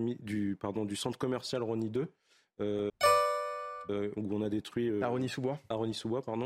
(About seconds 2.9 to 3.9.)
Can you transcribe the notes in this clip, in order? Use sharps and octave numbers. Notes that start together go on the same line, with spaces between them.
B4 D5 F#5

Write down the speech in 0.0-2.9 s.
du, pardon, du centre commercial Rony 2, où